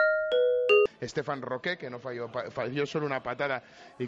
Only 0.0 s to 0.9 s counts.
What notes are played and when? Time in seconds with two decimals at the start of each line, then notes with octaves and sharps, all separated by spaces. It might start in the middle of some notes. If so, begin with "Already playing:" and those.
Already playing: D#5 F6
0.32 B4
0.69 G#4